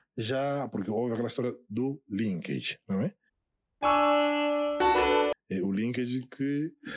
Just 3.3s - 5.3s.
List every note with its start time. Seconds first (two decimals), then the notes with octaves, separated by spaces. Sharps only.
3.83 D4 G#5 C#6 E6
4.80 F#4 A5
4.95 D4 A4 B4